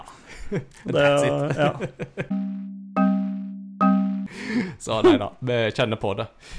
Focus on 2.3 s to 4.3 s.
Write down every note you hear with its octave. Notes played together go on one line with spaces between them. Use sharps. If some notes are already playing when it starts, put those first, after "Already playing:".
Already playing: G3 C4
G3 C4
G3 C4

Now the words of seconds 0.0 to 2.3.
Det, That's ja.